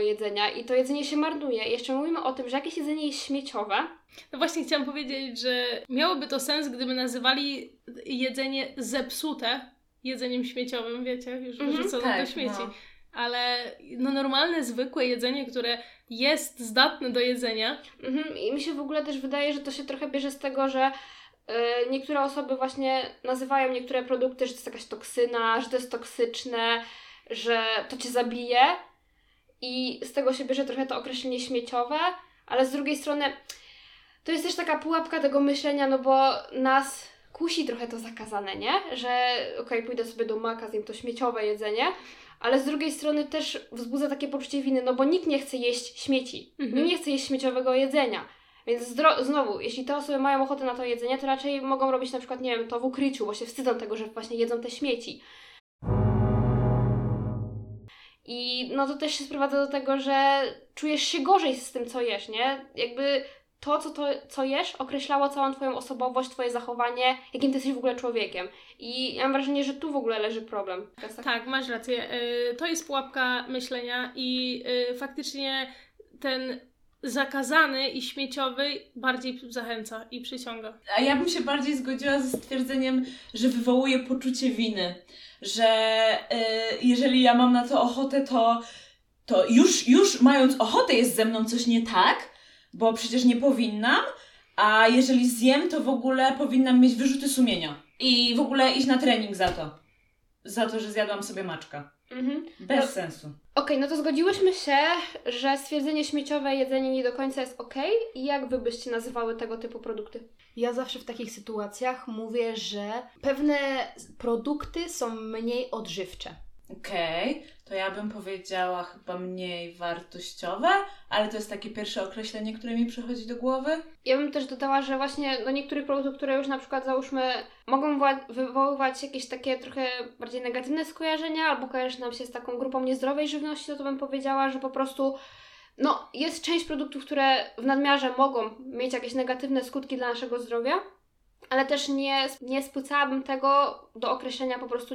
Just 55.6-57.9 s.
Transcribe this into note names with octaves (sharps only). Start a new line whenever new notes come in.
A1 G#2 B2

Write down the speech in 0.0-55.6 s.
jedzenia i to jedzenie się marnuje, jeszcze mówimy o tym, że jakieś jedzenie jest śmieciowe. No właśnie chciałam powiedzieć, że miałoby to sens, gdyby nazywali jedzenie zepsute jedzeniem śmieciowym, wiecie, już mm -hmm, wyrzucone tak, do śmieci. No. Ale no normalne, zwykłe jedzenie, które jest zdatne do jedzenia. Mhm. I mi się w ogóle też wydaje, że to się trochę bierze z tego, że niektóre osoby właśnie nazywają niektóre produkty, że to jest jakaś toksyna, że to jest toksyczne, że to cię zabije. I z tego się bierze trochę to określenie śmieciowe, ale z drugiej strony to jest też taka pułapka tego myślenia, no bo nas kusi trochę to zakazane, nie? Że okej, okay, pójdę sobie do maka, zjem to śmieciowe jedzenie, ale z drugiej strony też wzbudza takie poczucie winy, no bo nikt nie chce jeść śmieci, mhm. nikt nie chce jeść śmieciowego jedzenia. Więc znowu, jeśli te osoby mają ochotę na to jedzenie, to raczej mogą robić na przykład, nie wiem, to w ukryciu, bo się wstydzą tego, że właśnie jedzą te śmieci.